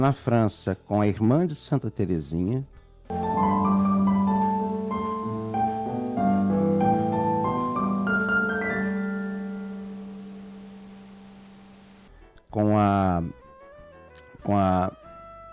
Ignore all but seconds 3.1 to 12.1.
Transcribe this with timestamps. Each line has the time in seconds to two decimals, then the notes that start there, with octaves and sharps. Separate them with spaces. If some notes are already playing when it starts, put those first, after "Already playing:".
Already playing: F2 A3 G5
3.23 A5
3.34 G2 C6
3.43 B5
3.64 G3 D6
3.85 D6
3.96 G3
4.07 B5
4.27 A3 A5
4.59 A3
4.91 A3 C6
5.23 A2
5.54 A3 G5
5.86 B2
6.17 G2 F5
6.50 E3
6.81 A2 G5
7.12 E3 A5
7.44 B2 C6
7.75 G3 D6
8.07 A3 F6
8.29 F6
8.39 A3
8.49 G6
8.61 B6
8.70 G3 A6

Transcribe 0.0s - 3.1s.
na França com a irmã de Santa Teresinha,